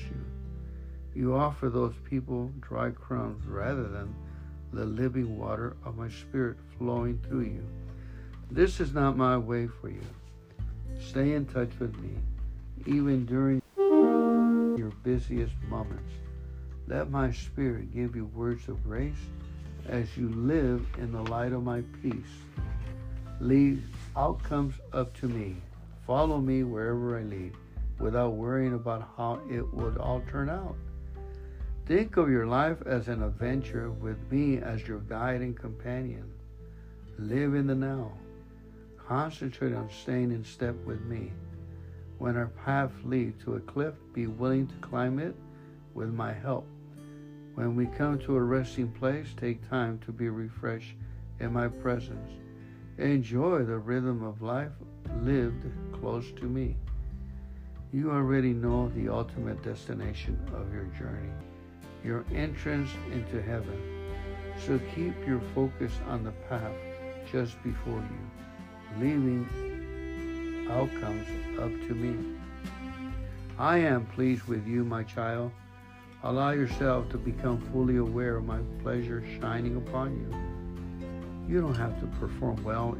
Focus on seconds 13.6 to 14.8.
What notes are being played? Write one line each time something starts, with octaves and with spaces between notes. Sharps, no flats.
G4
D#4
A#3